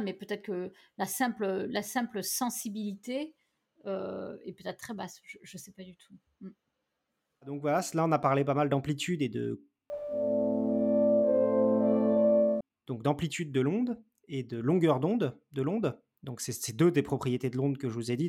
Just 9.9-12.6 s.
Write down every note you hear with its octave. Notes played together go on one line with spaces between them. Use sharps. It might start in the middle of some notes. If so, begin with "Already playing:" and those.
Already playing: D5
A2 A3 C4
D5
A2 A3 C4 C5
D5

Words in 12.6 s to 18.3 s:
donc d'amplitude de l'onde et de longueur d'onde de l'onde. Donc c'est deux des propriétés de l'onde que je vous ai dit.